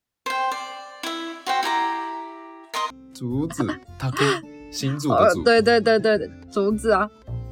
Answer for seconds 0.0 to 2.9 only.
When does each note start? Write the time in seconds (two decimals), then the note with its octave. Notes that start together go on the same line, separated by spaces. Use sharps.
0.26 C5 G5
0.51 D5
1.03 E4 E5
1.46 F#4 C5 G5
1.63 E4 G4 A#5 D6
2.74 A#4 D#5 C6 D#6